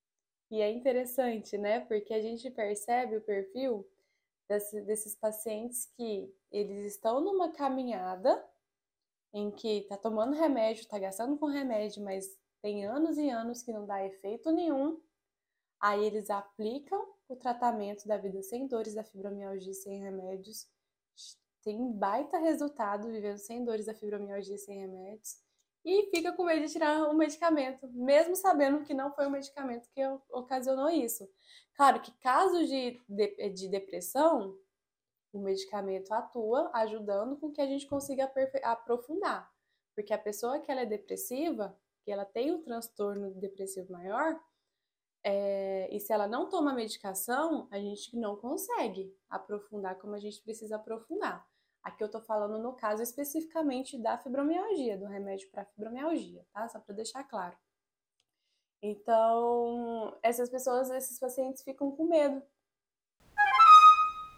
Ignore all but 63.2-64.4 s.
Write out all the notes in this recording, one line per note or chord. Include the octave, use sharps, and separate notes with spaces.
G#5
G5
C6
E6
D#6